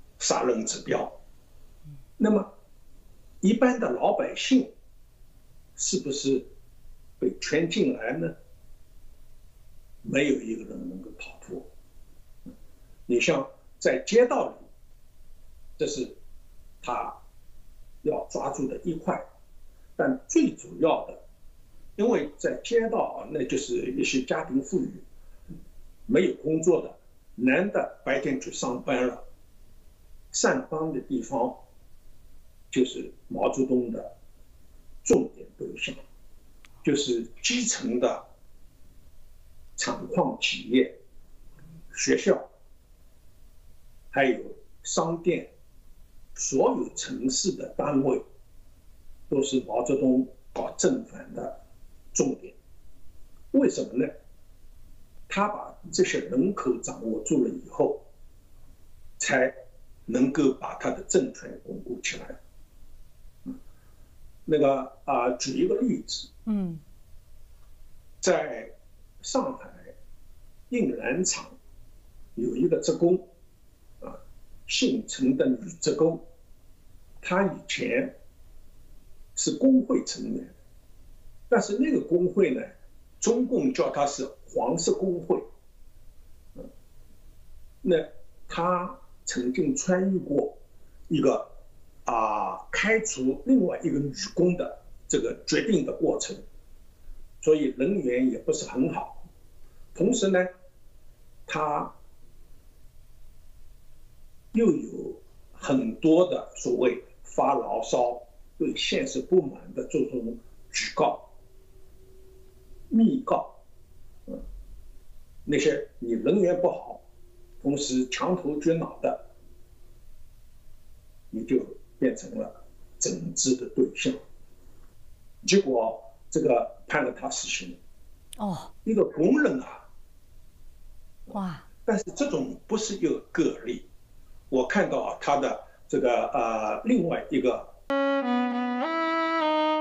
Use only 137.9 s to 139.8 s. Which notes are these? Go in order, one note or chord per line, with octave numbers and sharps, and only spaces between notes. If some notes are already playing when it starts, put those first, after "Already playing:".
Already playing: C#4
B3
B3
E4
D#4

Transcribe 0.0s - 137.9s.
杀人指标。那么一般的老百姓是不是？被圈进来呢，没有一个人能够逃脱。你像在街道里，这是他要抓住的一块，但最主要的，因为在街道啊，那就是一些家庭妇女没有工作的，男的白天去上班了，上班的地方就是毛泽东的重点对象。就是基层的厂矿企业、学校，还有商店，所有城市的单位，都是毛泽东搞正反的重点。为什么呢？他把这些人口掌握住了以后，才能够把他的政权巩固起来。那个啊，举一个例子。嗯，在上海印染厂有一个职工，啊，姓陈的女职工，她以前是工会成员，但是那个工会呢，中共叫它是黄色工会，那他曾经参与过一个啊开除另外一个女工的。这个决定的过程，所以人缘也不是很好。同时呢，他又有很多的所谓发牢骚、对现实不满的这种举告、密告，嗯，那些你人缘不好，同时墙头撅脑的，你就变成了整治的对象。结果这个判了他死刑，哦，一个工人啊，哇！但是这种不是一个个例，我看到啊，他的这个呃另外一个